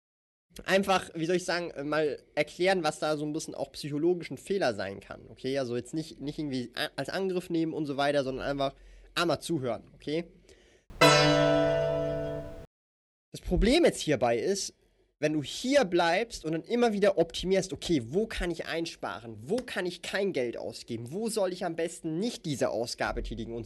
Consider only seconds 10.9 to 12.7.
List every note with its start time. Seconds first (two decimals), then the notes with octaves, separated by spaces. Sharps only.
11.01 D3 B4 E5